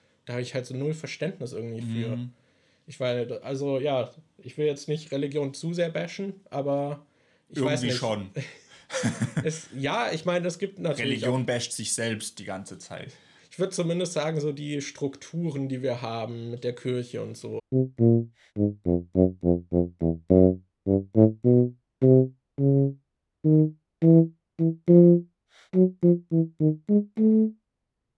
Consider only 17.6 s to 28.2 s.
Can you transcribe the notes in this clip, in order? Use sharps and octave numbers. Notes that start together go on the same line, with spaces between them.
C3
A#2
G#2
F2
F#2
F2
F2
E2
F#2
G2
A2
B2
C3
C#3
D#3
E3
E3
F3
F#3
F3
E3
D#3
G#3
A3